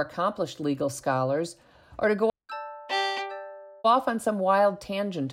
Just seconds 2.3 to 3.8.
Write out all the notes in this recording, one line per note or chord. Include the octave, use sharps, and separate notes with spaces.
D5 A5 E6 G6
G4 D5 A5 E6 G6
D5 A5 E6 G6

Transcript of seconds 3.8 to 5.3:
off on some wild tangent